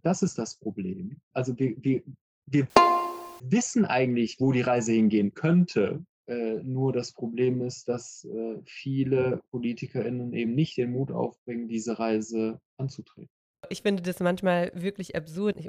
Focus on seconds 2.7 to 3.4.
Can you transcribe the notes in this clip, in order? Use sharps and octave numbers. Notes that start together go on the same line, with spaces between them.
F4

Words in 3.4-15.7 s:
wissen eigentlich, wo die Reise hingehen könnte. Äh, nur das Problem ist, dass äh, viele PolitikerInnen eben nicht den Mut aufbringen, diese Reise anzutreten. Ich finde das manchmal wirklich absurd. Ich